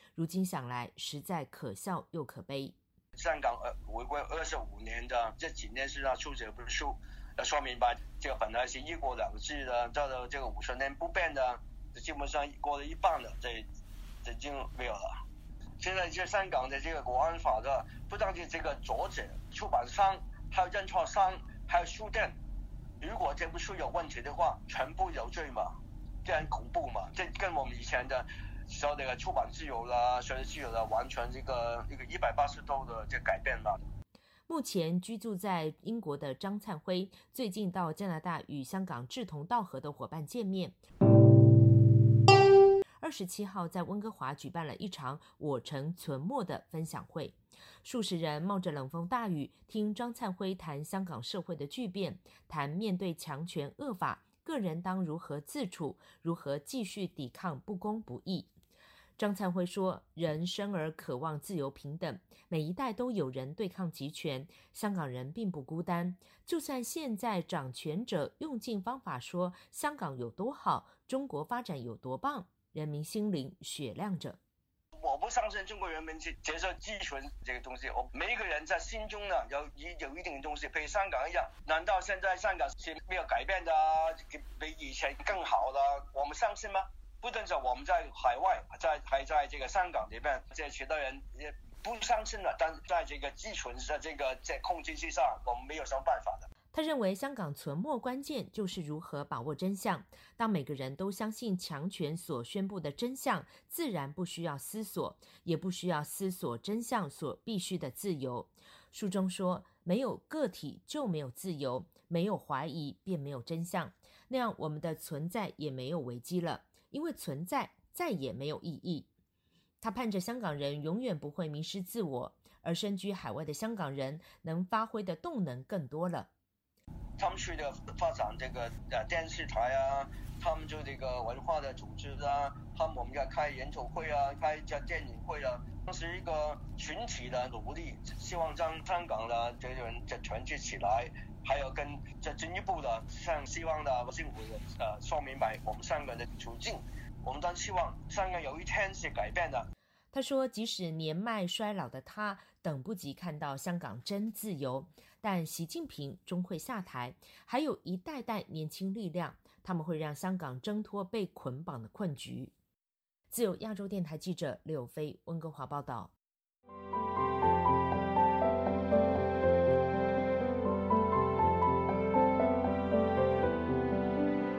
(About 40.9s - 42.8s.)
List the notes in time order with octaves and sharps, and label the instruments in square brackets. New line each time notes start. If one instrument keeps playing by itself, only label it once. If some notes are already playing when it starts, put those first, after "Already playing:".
[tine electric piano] A2 C3 G3
[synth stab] G4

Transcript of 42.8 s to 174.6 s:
二十七号在温哥华举办了一场“我城存没”的分享会，数十人冒着冷风大雨听张灿辉谈香港社会的巨变，谈面对强权恶法。个人当如何自处？如何继续抵抗不公不义？张灿辉说：“人生而渴望自由平等，每一代都有人对抗集权，香港人并不孤单。就算现在掌权者用尽方法说香港有多好，中国发展有多棒，人民心灵雪亮着。”我不相信中国人民去接受寄存这个东西。我每一个人在心中呢，有一有一定的东西，比香港一样。难道现在香港是没有改变的，比以前更好的？我们相信吗？不等着我们在海外，在还在这个香港里边，这许多人也不相信了。但在这个寄存的这个在控制之上，我们没有什么办法的。他认为，香港存没关键就是如何把握真相。当每个人都相信强权所宣布的真相，自然不需要思索，也不需要思索真相所必须的自由。书中说，没有个体就没有自由，没有怀疑便没有真相，那样我们的存在也没有危机了，因为存在再也没有意义。他盼着香港人永远不会迷失自我，而身居海外的香港人能发挥的动能更多了。他们去的发展这个呃电视台啊，他们就这个文化的组织啊，他们我们要开研讨会啊，开这电影会啊，这是一个群体的努力，希望将香港的这些人再团结起来，还有跟这进一步的向希望的政府呃说明白我们香港的处境，我们都希望香港有一天是改变的。他说：“即使年迈衰老的他等不及看到香港真自由，但习近平终会下台，还有一代代年轻力量，他们会让香港挣脱被捆绑的困局。”自由亚洲电台记者柳飞温哥华报道。